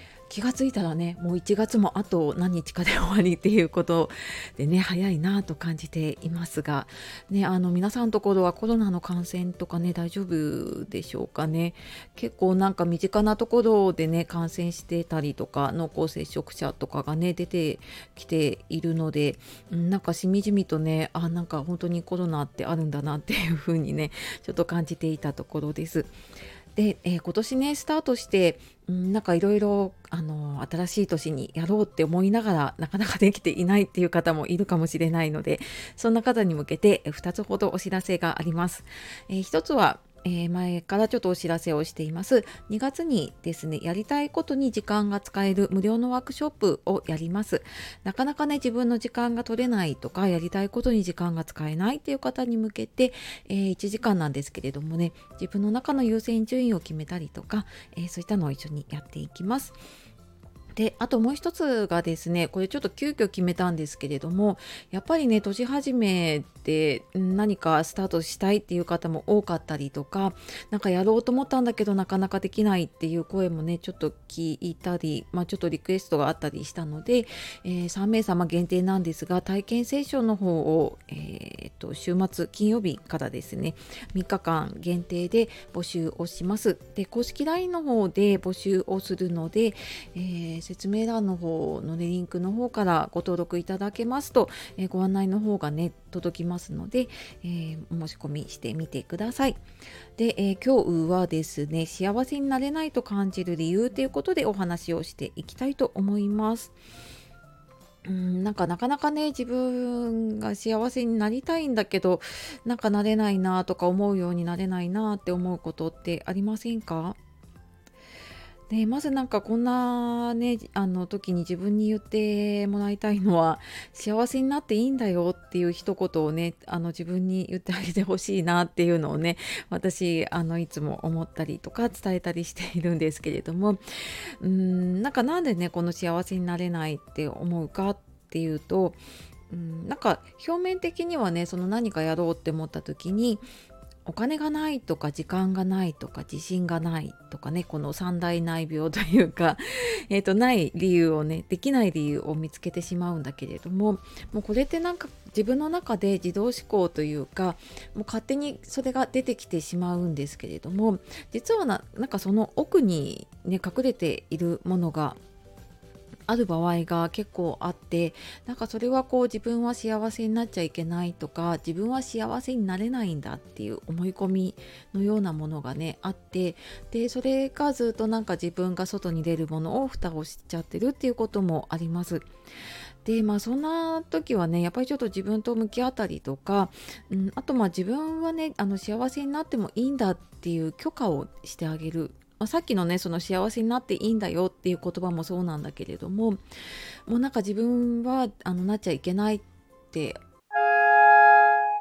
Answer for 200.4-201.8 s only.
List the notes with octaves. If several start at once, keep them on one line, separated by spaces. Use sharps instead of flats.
G#4 F5 G#5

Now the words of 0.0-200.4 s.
気がついたらねもう1月もあと何日かで終わりっていうこと でね早いなと感じていますが、ね、あの皆さんのところはコロナの感染とかね大丈夫でしょうかね？結構なんか身近なところでね感染してたりとか濃厚接触者とかがね出てきているのでなんかしみじみとねあなんか本当にコロナってあるんだなっていうふうにねちょっと感じていたところです。で、えー、今年ねスタートして、うん、なんかいろいろあの新しい年にやろうって思いながらなかなかできていないっていう方もいるかもしれないので そんな方に向けて2つほどお知らせがあります。えー、1つはえー、前からちょっとお知らせをしています。2月にですね、やりたいことに時間が使える無料のワークショップをやります。なかなかね、自分の時間が取れないとか、やりたいことに時間が使えないっていう方に向けて、えー、1時間なんですけれどもね、自分の中の優先順位を決めたりとか、えー、そういったのを一緒にやっていきます。であともう一つがですねこれちょっと急遽決めたんですけれどもやっぱりね年始めで何かスタートしたいっていう方も多かったりとか何かやろうと思ったんだけどなかなかできないっていう声もねちょっと聞いたり、まあ、ちょっとリクエストがあったりしたので、えー、3名様限定なんですが体験セッションの方を、えー、と週末金曜日からですね 3日間限定で募集をします。で公式 LINE の方で募集をするので、えー説明欄の方の、ね、リンクの方からご登録いただけますと、えー、ご案内の方がね届きますので、えー、申し込みしてみてください。で、え、今日はですね幸せになれないと感じる理由ということでお話をしていきたいと思います。うんなんかなかなかね自分が幸せになりたいんだけどなんかなれないなとか思うようになれないなって思うことってありませんか？でまずなんかこんなねあの時に自分に言ってもらいたいのは幸せになっていいんだよっていう一言をねあの自分に言ってあげてほしいなっていうのをね私あのいつも思ったりとか伝えたりしているんですけれどもうんなんかなんでねこの幸せになれないって思うかっていうとうんなんか表面的にはねその何かやろうって思った時にお金がないとか時間がないとか自信がないとかねこの三大内病というか、えーと、ない理由をねできない理由を見つけてしまうんだけれどももうこれってなんか自分の中で自動思考というかもう勝手にそれが出てきてしまうんですけれども実はななんかその奥にね隠れているものがある場合が結構あってなんかそれはこう自分は幸せになっちゃいけないとか自分は幸せになれないんだっていう思い込みのようなものがねあってでそれがずっとなんか自分が外に出るものを蓋をしちゃってるっていうこともあります。でまあそんな時はねやっぱりちょっと自分と向き合ったりとか、うん、あとまあ自分はねあの幸せになってもいいんだっていう許可をしてあげるまあ、さっきのねその幸せになっていいんだよっていう言葉もそうなんだけれどももうなんか自分はあのなっちゃいけないって